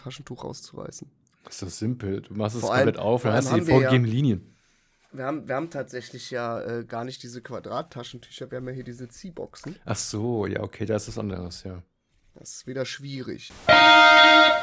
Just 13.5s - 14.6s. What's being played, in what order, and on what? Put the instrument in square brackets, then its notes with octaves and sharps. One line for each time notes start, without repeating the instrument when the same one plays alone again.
[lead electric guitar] D#5 A#5 [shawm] F5